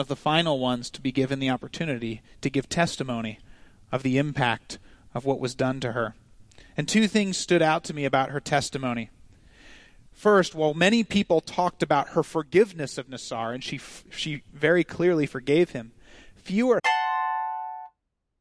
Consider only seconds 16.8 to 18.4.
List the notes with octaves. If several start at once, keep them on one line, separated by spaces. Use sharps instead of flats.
F#5 A5 C6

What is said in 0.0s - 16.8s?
of the final ones to be given the opportunity to give testimony of the impact of what was done to her. And two things stood out to me about her testimony. First, while many people talked about her forgiveness of Nassar, and she, she very clearly forgave him, fewer